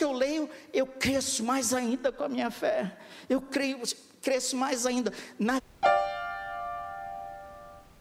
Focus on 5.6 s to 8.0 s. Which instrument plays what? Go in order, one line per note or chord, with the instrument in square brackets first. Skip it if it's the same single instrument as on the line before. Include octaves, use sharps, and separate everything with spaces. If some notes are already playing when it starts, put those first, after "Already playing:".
[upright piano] D5 F5 G5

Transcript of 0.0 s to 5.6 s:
eu leio, eu cresço mais ainda com a minha fé. Eu creio, cresço mais ainda na